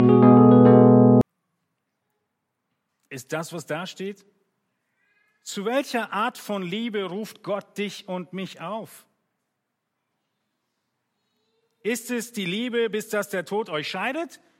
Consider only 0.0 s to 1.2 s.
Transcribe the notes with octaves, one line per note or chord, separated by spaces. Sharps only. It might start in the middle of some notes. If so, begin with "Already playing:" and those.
Already playing: B2 G#3 B3 F#4
G#4
B2 G#3 B3 G#4
A4
B4
B2 G#3 B3 A4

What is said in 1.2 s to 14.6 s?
Ist das, was da steht? Zu welcher Art von Liebe ruft Gott dich und mich auf? Ist es die Liebe, bis dass der Tod euch scheidet?